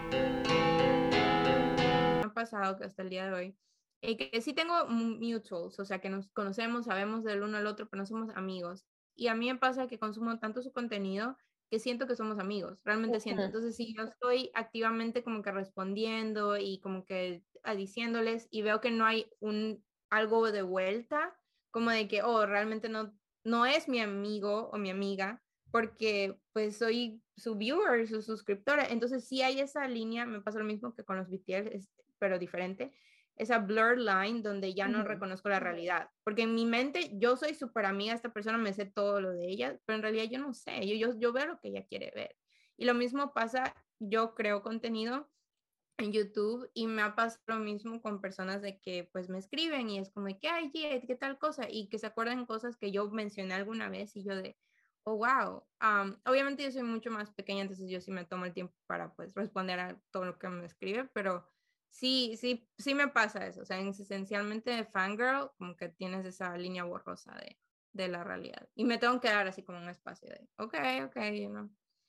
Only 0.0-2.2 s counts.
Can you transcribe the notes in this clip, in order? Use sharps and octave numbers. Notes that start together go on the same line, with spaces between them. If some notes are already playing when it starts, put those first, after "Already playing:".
Already playing: E3 A3
C3
E3 A3
C3
E3 G#3 B3 E4
C3
E3 G#3 B3 E4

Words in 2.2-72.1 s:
ha pasado que hasta el día de hoy, y que, sí tengo mutuals, o sea, que nos conocemos, sabemos del uno al otro, pero no somos amigos. Y a mí me pasa que consumo tanto su contenido que siento que somos amigos, realmente siento. Entonces, si yo estoy activamente como que respondiendo y como que diciéndoles y veo que no hay un algo de vuelta, como de que, oh, realmente no no es mi amigo o mi amiga porque pues soy su viewer, su suscriptora. Entonces sí hay esa línea, me pasa lo mismo que con los BTS, pero diferente, esa blur line donde ya no reconozco la realidad. Porque en mi mente yo soy súper amiga, esta persona me sé todo lo de ella, pero en realidad yo no sé, yo, yo, yo veo lo que ella quiere ver. Y lo mismo pasa, yo creo contenido en YouTube y me ha pasado lo mismo con personas de que pues me escriben y es como que, ay, ¿qué tal cosa? Y que se acuerdan cosas que yo mencioné alguna vez y yo de, oh, wow. obviamente yo soy mucho más pequeña, entonces yo sí me tomo el tiempo para pues responder a todo lo que me escribe, pero sí, sí, sí me pasa eso. O sea, esencialmente de fangirl, como que tienes esa línea borrosa de, de la realidad. Y me tengo que dar así como un espacio de, ok, ok, you know.